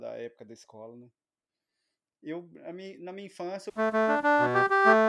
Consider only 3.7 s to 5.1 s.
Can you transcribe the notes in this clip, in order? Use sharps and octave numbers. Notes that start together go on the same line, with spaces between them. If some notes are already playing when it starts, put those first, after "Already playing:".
A3
A3
D4
D4
B2
G4
G4
A3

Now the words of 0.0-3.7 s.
da época da escola, né? Eu, minha, na minha infância,